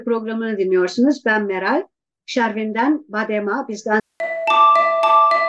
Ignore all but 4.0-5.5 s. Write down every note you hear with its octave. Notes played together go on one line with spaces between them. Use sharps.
E5
A5 D6
E5
A5 D6
E5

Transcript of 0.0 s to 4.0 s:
programını dinliyorsunuz. Ben Meral. Şervin'den Badema bizden